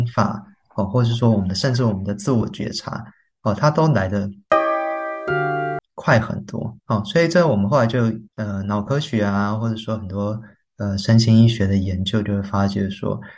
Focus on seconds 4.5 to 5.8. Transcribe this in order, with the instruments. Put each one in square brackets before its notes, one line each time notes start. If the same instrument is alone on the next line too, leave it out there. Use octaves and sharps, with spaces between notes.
[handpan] E4 C#5 [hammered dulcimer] G4 [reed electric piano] D#5
[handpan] D3 F#4 G4 [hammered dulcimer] F5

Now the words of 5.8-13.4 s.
快很多哦，所以这我们后来就呃脑科学啊，或者说很多呃身心医学的研究就会发觉说，